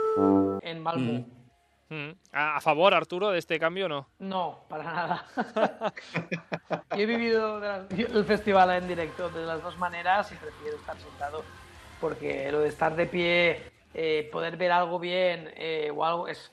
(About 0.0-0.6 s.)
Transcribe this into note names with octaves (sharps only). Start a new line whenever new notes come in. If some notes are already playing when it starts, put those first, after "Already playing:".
Already playing: A4
G2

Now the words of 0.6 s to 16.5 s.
en, en Malmö. Mm. ¿A, favor, Arturo, de este cambio o no? No, para nada. Yo he vivido el festival en directo de las dos maneras y prefiero estar sentado porque lo de estar de pie, eh, poder ver algo bien eh, o algo, es